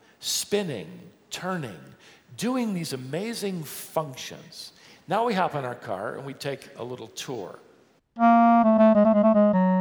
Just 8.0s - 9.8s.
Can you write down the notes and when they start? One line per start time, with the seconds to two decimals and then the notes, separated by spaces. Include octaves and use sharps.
8.19 A#3
8.64 A3
8.78 A3
8.95 G#3
9.05 A3
9.13 G#3
9.24 A3
9.34 G#3
9.53 F#3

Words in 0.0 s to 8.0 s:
spinning, turning, doing these amazing functions. Now we hop in our car and we take a little tour